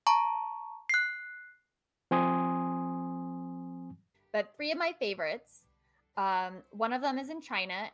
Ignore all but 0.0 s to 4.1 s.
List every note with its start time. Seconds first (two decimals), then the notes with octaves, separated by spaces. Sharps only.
0.07 A5 A#5 C#6
0.89 F#6 C7
2.11 F3 C4 G#5 C6 D#6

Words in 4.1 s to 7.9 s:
But three of my favorites. Um, one of them is in China.